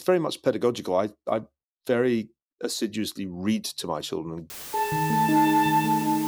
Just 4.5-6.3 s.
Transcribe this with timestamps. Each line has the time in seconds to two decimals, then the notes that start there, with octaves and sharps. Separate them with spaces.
4.73 G#4 A5
4.92 D#3
5.10 A3
5.28 D#4
5.47 G#4
5.66 D#3
5.84 A3
6.02 D#4